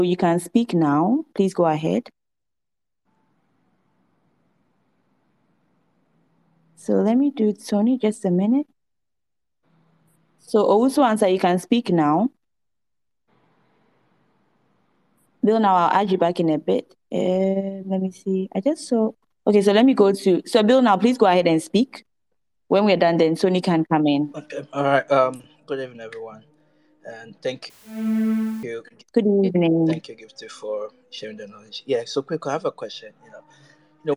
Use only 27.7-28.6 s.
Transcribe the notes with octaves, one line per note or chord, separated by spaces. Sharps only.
A3